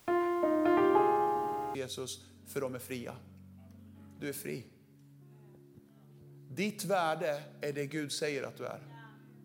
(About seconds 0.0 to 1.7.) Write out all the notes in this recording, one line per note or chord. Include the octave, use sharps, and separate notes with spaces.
F4
D#4
F4
G4
G#4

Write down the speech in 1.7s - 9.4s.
Jesus, för de är fria. Du är fri. Ditt värde är det Gud säger att du är.